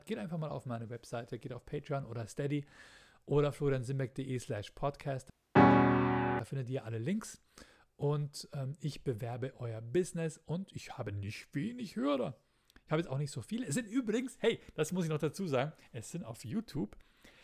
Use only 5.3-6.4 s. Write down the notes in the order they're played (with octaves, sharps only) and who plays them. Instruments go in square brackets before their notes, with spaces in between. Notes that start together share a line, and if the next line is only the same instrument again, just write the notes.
[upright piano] E2 B2 G3 C#4